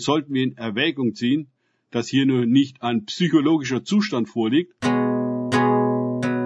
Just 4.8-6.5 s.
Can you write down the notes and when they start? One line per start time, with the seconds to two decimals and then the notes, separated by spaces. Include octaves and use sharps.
4.82 B2 G#3 B3 G#4 C#5
5.52 B2 G#3 B3 G#4 C#5
6.23 F#3 B3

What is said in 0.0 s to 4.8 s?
sollten wir in Erwägung ziehen, dass hier nur nicht ein psychologischer Zustand vorliegt,